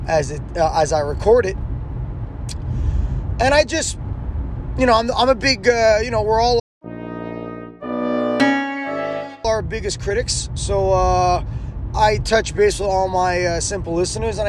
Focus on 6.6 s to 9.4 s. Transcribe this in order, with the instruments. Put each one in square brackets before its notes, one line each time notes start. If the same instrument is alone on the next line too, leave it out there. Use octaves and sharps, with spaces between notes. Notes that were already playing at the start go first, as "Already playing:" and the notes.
[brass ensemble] A#1 D#4
B1 B3 D5
[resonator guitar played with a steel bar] C#4
[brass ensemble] G#1 D5 E5